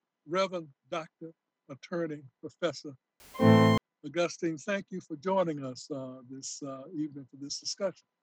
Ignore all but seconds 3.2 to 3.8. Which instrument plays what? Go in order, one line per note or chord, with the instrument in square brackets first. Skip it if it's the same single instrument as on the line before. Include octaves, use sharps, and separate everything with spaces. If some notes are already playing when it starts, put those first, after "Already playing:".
[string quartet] A2 E3 A3 C4 C6